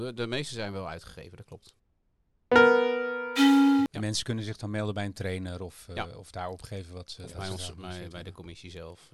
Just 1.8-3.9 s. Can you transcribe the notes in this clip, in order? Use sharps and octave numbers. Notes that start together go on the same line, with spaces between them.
B3 A#4
C#4